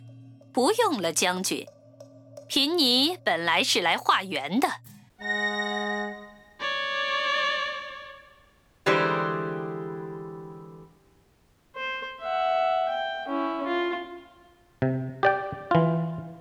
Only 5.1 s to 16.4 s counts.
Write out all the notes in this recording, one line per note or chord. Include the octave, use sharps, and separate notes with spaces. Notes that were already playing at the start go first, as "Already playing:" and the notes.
G#3 F#5 A#6
C#5 D5
D3 E3 G3 G#3 G4 C5
C5
E5 F#5
G5
C#4 E4
F4
C3
G4 D5 G5
E3 F4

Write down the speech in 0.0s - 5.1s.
不用了，将军。贫尼本来是来化缘的。